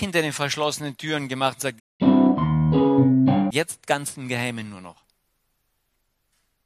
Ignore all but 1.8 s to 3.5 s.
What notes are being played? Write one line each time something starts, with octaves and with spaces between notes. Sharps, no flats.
G3 C4 D4 E4 F#4
D#2 C6
C#4 G#4 B4
C3
G3 D4 C#5 F5 G5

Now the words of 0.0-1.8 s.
hinter den verschlossenen Türen gemacht und sagt,